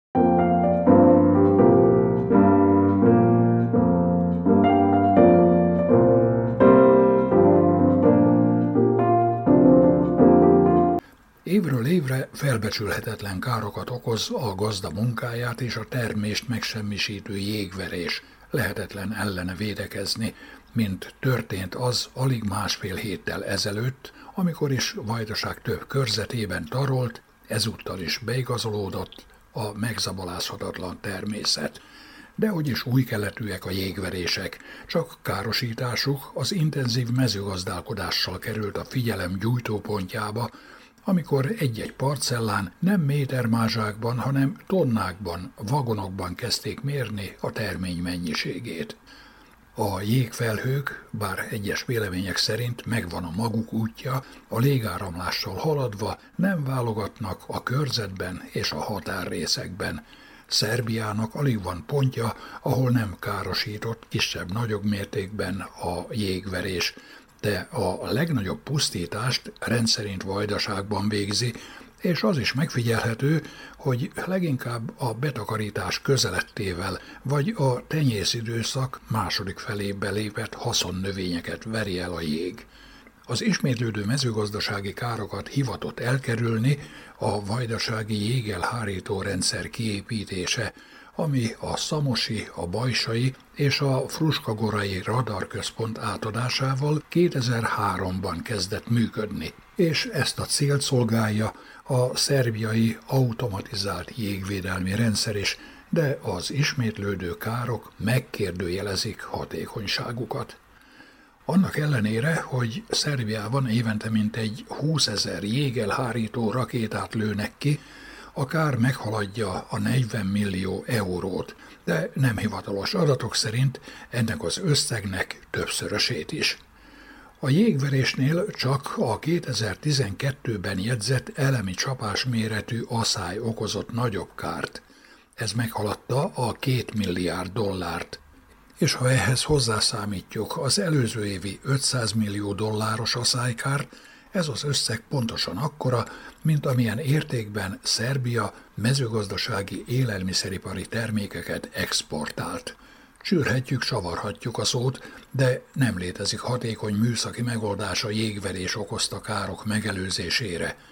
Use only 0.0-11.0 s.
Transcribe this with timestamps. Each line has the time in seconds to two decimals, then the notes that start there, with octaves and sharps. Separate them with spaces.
0.15 F2 F3 A#3 G5
0.39 F5
0.63 D5
0.87 G2 F3 A#3 C4
1.11 F4
1.35 G4
1.58 C2 A#2 F3 A#3 G4
2.30 G2 G3 A#3
3.02 A#2 F3 A#3
3.73 F2 F3 A#3
4.46 G2 G3 A#3
4.64 F5
4.69 G5
4.93 F5
5.16 F2 F3 A#3 D5
5.79 D5
5.89 C2 A#2 A#3 C5
6.60 C2 C3 G3 A#3 C5
7.31 G2 D3 F3 G4
7.44 D4
7.55 F4
7.79 C4
8.03 A#2 F3 A#3 D4
8.75 A#2 A#3 G4
8.99 F4
9.46 D2 C3 F3 D4
9.64 C4
9.82 D4
10.00 F4
10.18 F2 D3 F3 A#3 G4
10.42 G4
10.66 F4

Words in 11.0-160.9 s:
Évről évre felbecsülhetetlen károkat okoz a gazda munkáját és a termést megsemmisítő jégverés. Lehetetlen ellene védekezni, mint történt az alig másfél héttel ezelőtt, amikor is Vajdaság több körzetében tarolt, ezúttal is beigazolódott a megzabolázhatatlan természet. De hogy is új keletűek a jégverések, csak károsításuk az intenzív mezőgazdálkodással került a figyelem gyújtópontjába, amikor egy-egy parcellán nem métermázsákban, hanem tonnákban, vagonokban kezdték mérni a termény mennyiségét. A jégfelhők, bár egyes vélemények szerint megvan a maguk útja, a légáramlással haladva nem válogatnak a körzetben és a határrészekben. Szerbiának alig van pontja, ahol nem károsított kisebb-nagyobb mértékben a jégverés, de a legnagyobb pusztítást rendszerint vajdaságban végzi, és az is megfigyelhető, hogy leginkább a betakarítás közelettével vagy a tenyészidőszak második felébe lépett haszonnövényeket veri el a jég. Az ismétlődő mezőgazdasági károkat hivatott elkerülni a vajdasági jégelhárító rendszer kiépítése, ami a Szamosi, a Bajsai és a Fruskagorai radarközpont átadásával 2003-ban kezdett működni, és ezt a célt szolgálja a szerbiai automatizált jégvédelmi rendszer is, de az ismétlődő károk megkérdőjelezik hatékonyságukat. Annak ellenére, hogy Szerbiában évente mintegy 20 ezer jégelhárító rakétát lőnek ki, a kár meghaladja a 40 millió eurót, de nem hivatalos adatok szerint ennek az összegnek többszörösét is. A jégverésnél csak a 2012-ben jegyzett elemi csapás méretű asszály okozott nagyobb kárt. Ez meghaladta a két milliárd dollárt. És ha ehhez hozzászámítjuk az előző évi 500 millió dolláros asszálykár, ez az összeg pontosan akkora, mint amilyen értékben Szerbia mezőgazdasági élelmiszeripari termékeket exportált. Csürhetjük, savarhatjuk a szót, de nem létezik hatékony műszaki megoldás a jégverés okozta károk megelőzésére,